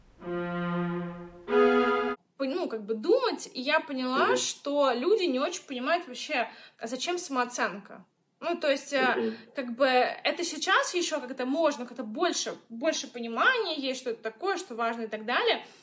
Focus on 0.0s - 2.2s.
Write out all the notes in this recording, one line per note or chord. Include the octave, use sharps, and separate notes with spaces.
F3
B3 G#4 F5